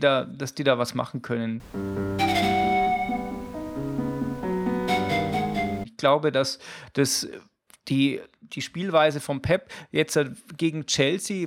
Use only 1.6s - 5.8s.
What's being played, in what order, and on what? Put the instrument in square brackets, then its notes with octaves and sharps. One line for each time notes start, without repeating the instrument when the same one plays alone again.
[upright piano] G2
G2
[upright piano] E3 [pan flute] G5
[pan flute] F#5
F5
[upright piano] G3 [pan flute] F#5
[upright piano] G3
G3
B3
B3
D#4
C#3
B3
B3
F#3
B3
[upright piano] G2 [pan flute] F#5
[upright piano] D#3 [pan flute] F5
[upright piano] G#3 [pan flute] F#5
[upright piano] G2 [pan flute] F5